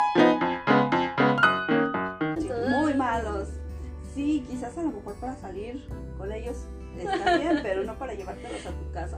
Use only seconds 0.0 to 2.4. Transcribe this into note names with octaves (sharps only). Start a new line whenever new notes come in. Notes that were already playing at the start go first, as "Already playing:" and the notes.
Already playing: G#5 B5
F3 B3 D#4
F2
C#3 G#3 B3
F2
C#3 G#3 B3
F6
F#2 D#6 F#6
D#3 A#3 C#4
F#2
D#3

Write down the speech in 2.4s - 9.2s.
Entonces- muy malos. Sí, quizás a lo mejor para salir con ellos está bien, pero no para llevártelos a tu casa.